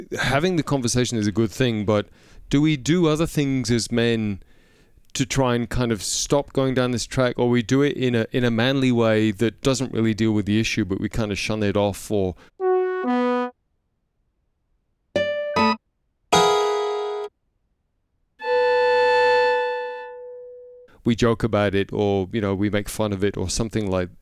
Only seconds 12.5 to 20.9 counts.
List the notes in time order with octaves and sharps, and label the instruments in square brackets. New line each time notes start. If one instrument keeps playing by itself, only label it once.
[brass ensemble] F#4
B3
[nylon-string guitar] D5
[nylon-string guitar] A3 A5 [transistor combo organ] B5 D#6
[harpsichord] E4 G#4 A#4 B4 F5 F#5
[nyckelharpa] B4 A5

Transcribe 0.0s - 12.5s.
having the conversation is a good thing, but do we do other things as men to try and kind of stop going down this track, or we do it in a in a manly way that doesn't really deal with the issue, but we kind of shun it off, or